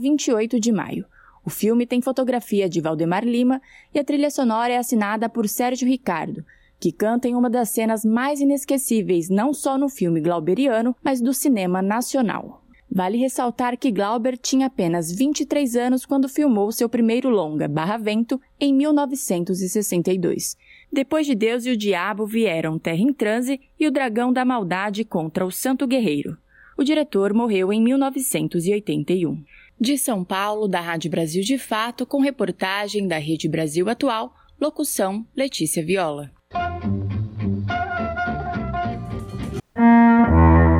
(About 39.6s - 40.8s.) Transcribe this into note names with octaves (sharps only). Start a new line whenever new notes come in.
A#3
E2